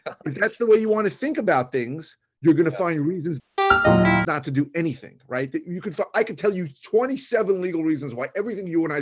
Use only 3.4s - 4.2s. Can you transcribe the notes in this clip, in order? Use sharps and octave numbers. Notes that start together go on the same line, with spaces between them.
G4
F6
D#2 A#2 F#3 D#5
E4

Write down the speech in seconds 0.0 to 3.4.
if that's the way you want to think about things, you're going to find reasons